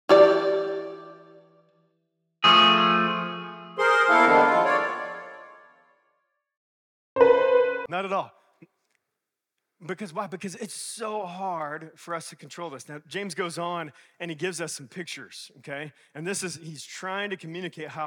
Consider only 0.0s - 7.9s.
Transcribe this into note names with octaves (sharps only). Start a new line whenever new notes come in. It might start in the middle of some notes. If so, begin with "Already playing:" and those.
E3 G4 D5
F3 A3 G#4
G#4 A#4 C5 C6
E2 A#3 E4 A4 A#4 F5
D#3 F3 G#3 B3 D4
F4
C#5 D5
B4 C5